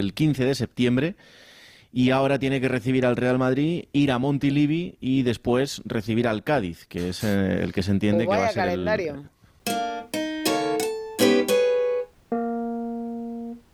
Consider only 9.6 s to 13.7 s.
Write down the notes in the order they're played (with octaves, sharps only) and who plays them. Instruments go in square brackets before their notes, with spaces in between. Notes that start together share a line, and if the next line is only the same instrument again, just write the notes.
[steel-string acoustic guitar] A#3 D4
D#4
D#2 C#3 A#3 A4 C#5
F#5 A5
G#2 B3 C#4 G4 B4
G#4 B4 C#5
[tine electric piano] A#3